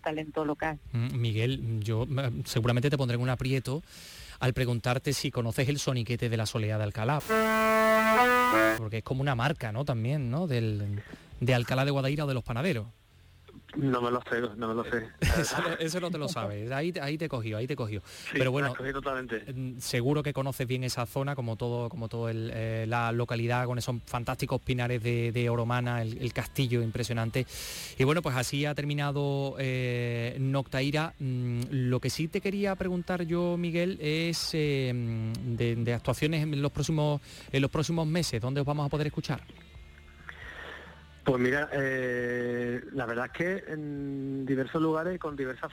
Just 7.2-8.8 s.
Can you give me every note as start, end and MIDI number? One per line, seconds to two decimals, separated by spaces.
7.30 8.14 57
8.17 8.51 59
8.52 8.68 45